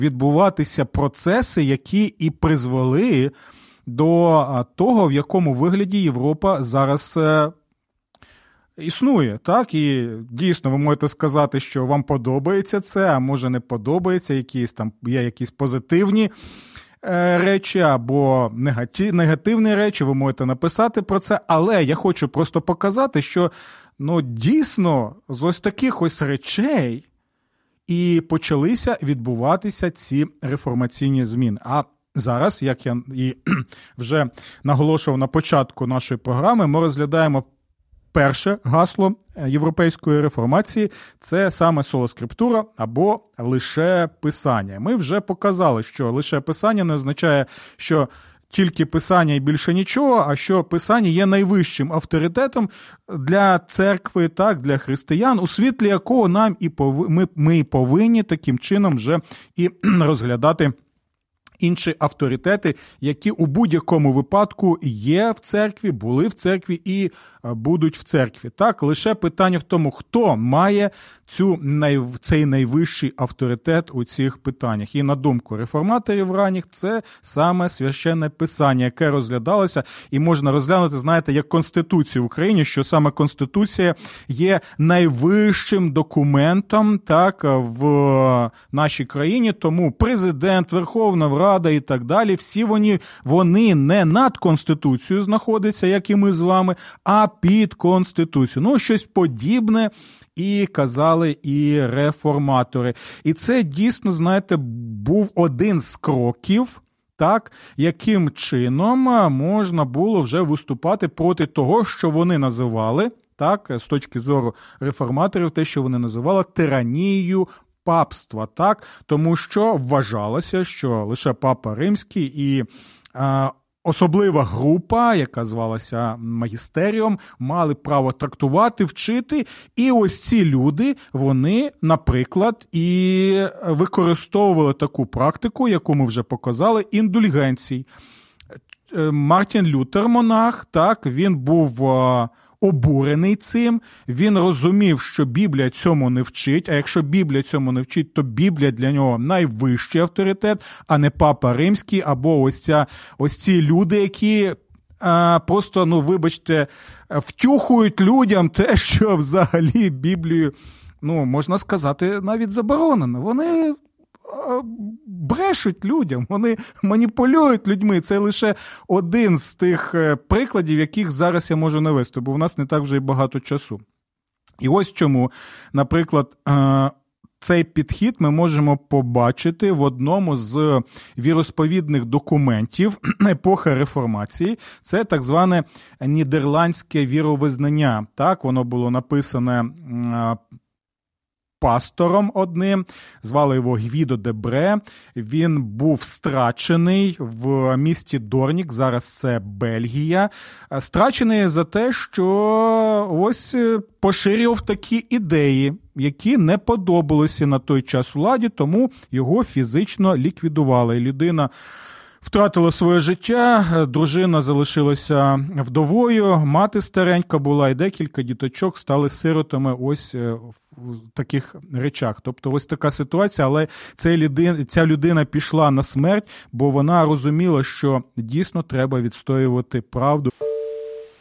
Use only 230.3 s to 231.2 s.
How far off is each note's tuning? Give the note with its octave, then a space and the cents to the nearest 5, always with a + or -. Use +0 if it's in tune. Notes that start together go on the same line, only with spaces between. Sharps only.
A4 +20 D5 +0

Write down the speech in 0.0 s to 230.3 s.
відбуватися процеси, які і призвели до е, того, в якому вигляді Європа зараз е, існує, так? І дійсно ви можете сказати, що вам подобається це, а може не подобається, якісь там є якісь позитивні. Е, речі або негативні речі, ви можете написати про це, але я хочу просто показати, що ну, дійсно з ось таких ось речей і почалися відбуватися ці реформаційні зміни. А зараз, як я і вже наголошував на початку нашої програми, ми розглядаємо перше гасло е, європейської реформації це саме солоскриптура або лише писання. Ми вже показали, що лише писання не означає, що. Тільки писання і більше нічого, а що писання є найвищим авторитетом для церкви, так, для християн, у світлі якого нам і пов... ми, ми повинні таким чином вже і розглядати інші авторитети, які у будь-якому випадку є в церкві, були в церкві і е, будуть в церкві. Так, лише питання в тому, хто має цю цей найвищий авторитет у цих питаннях. І на думку реформаторів ранніх, це саме священне писання, яке розглядалося, і можна розглянути, знаєте, як Конституцію в Україні, що саме Конституція є найвищим документом так в нашій країні. Тому президент, Верховна Рада і так далі, всі вони, вони не над Конституцією знаходяться, як і ми з вами, а під Конституцією. Ну, щось подібне і казали і реформатори. І це дійсно, знаєте, був один з кроків. Так, яким чином можна було вже виступати проти того, що вони називали, так, з точки зору реформаторів, те, що вони називали тиранією папства, так, тому що вважалося, що лише папа римський і Особлива група, яка звалася магістеріум, мали право трактувати, вчити. І ось ці люди, вони, наприклад, і використовували таку практику, яку ми вже показали, індульгенцій. Е, Мартін Лютер, монах, так, він був обурений цим. Він розумів, що Біблія цьому не вчить. А якщо Біблія цьому не вчить, то Біблія для нього найвищий авторитет, а не папа римський, або ось ця ось ці люди, які. Просто, ну, вибачте, втюхують людям те, що взагалі Біблію, ну, можна сказати, навіть заборонено. Вони брешуть людям, вони маніпулюють людьми. Це лише один з тих е, прикладів, яких зараз я можу навести, бо в нас не так вже й багато часу. І ось чому, наприклад, е, цей підхід ми можемо побачити в одному з віросповідних документів епохи реформації. Це так зване нідерландське віровизнання. Так, воно було написане пастором одним, звали його Гвідо Дебре. Він був страчений в місті Дорнік, зараз це Бельгія. Страчений за те, що ось е, поширював такі ідеї, які не подобалися на той час владі, тому його фізично ліквідували. Людина втратило своє життя, дружина залишилася вдовою, мати старенька була, і декілька діточок стали сиротами ось е, в таких речах. Тобто, ось така ситуація, але ця людина пішла на смерть, бо вона розуміла, що дійсно треба відстоювати правду